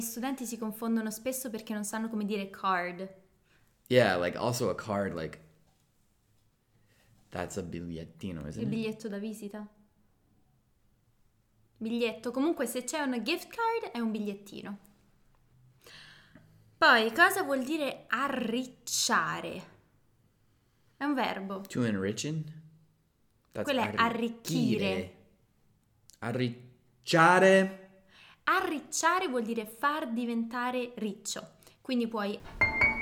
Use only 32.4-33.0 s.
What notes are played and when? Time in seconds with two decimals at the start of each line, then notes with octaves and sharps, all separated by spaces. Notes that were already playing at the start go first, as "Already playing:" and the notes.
32.61 C7
32.81 C#7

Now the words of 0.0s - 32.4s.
studenti si confondono spesso perché non sanno come dire card. Yeah, like also a card, like that's a bigliettino, isn't Il it? biglietto da visita. Biglietto. Comunque se c'è una gift card è un bigliettino. Poi cosa vuol dire arricciare? È un verbo. To enrichen? That's Quello è arricchire. Arricciare. Arricciare vuol dire far diventare riccio. Quindi puoi